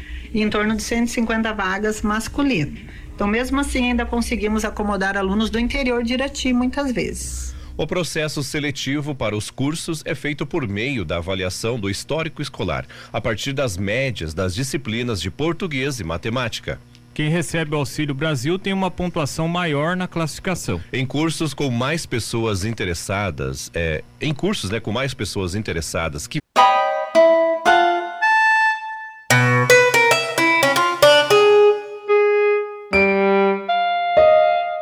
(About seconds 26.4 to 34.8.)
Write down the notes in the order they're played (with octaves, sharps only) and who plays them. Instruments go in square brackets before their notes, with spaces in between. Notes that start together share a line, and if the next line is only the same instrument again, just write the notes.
[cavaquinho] C#5 D#5 G5 B5
E4
F4 F5 F#5 A5
[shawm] A5
[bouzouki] B2
B4
A#4
E5
E4
C#4
F4
D4
G#4
[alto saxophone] G#4
[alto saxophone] G3 [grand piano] D7
[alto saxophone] F5
[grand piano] D#5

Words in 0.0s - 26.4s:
e em torno de 150 vagas masculino. Então, mesmo assim, ainda conseguimos acomodar alunos do interior de Irati muitas vezes. O processo seletivo para os cursos é feito por meio da avaliação do histórico escolar, a partir das médias das disciplinas de português e matemática. Quem recebe o Auxílio Brasil tem uma pontuação maior na classificação. Em cursos com mais pessoas interessadas, é, em cursos né, com mais pessoas interessadas que